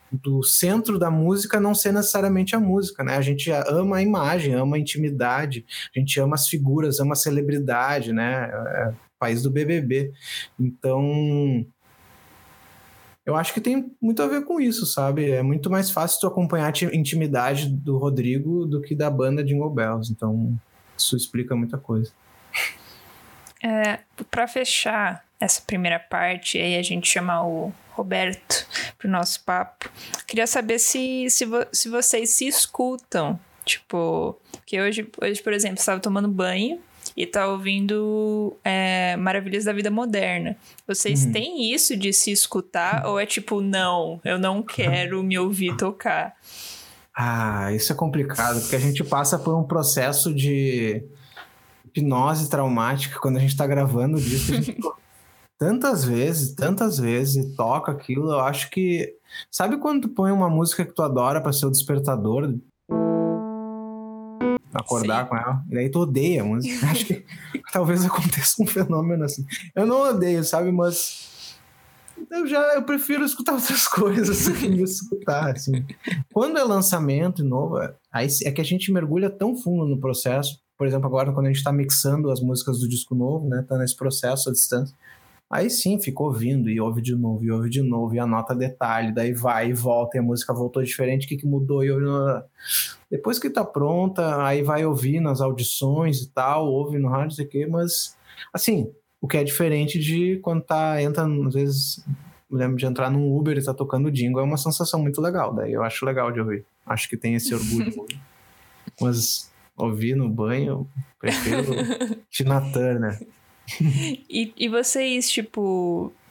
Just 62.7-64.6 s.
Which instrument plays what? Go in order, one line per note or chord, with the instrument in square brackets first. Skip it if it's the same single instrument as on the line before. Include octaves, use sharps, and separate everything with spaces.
[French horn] E3 [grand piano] A3
[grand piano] B3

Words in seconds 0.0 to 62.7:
do centro da música não ser necessariamente a música, né? A gente ama a imagem, ama a intimidade, a gente ama as figuras, ama a celebridade, né? É, é país do BBB. Então, eu acho que tem muito a ver com isso, sabe? É muito mais fácil tu acompanhar a intimidade do Rodrigo do que da banda Jingle Bells. Então, isso explica muita coisa. É, para fechar essa primeira parte, aí a gente chamar o Roberto pro nosso papo. Queria saber se, se, vo, se vocês se escutam. Tipo, que hoje, hoje, por exemplo, estava tomando banho e tá ouvindo é, Maravilhas da Vida Moderna. Vocês uhum. têm isso de se escutar ou é tipo, não, eu não quero me ouvir tocar? Ah, isso é complicado, porque a gente passa por um processo de hipnose traumática quando a gente tá gravando o disco. A gente tantas vezes, tantas vezes, e toca aquilo, eu acho que. Sabe quando tu põe uma música que tu adora para ser o despertador